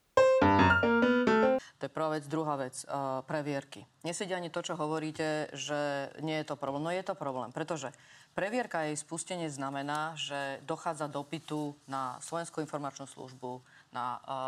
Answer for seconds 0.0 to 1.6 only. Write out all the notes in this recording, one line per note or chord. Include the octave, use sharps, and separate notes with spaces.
C5
G2
F#2
F6
A#3
B3
A3
C4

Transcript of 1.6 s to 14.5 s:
To je prvá vec. Druhá vec, uh, previerky. Nesedí ani to, čo hovoríte, že nie je to problém. No je to problém, pretože Previerka jej spustenie znamená, že dochádza dopytu na Slovenskú informačnú službu, na uh,